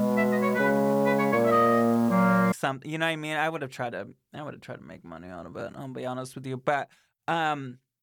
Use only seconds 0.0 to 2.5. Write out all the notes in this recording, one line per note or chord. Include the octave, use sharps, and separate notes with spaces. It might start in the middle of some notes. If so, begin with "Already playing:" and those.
Already playing: B2 G#3
E5
D#5
C#5
C#3 G#3 B4
B4
C#5
A#2 A#3 C#5
E5
D#5
A#2 F#3 A#3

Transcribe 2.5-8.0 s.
something, you know what I mean? I would have tried to I would have tried to make money out of it. I'll be honest with you, but um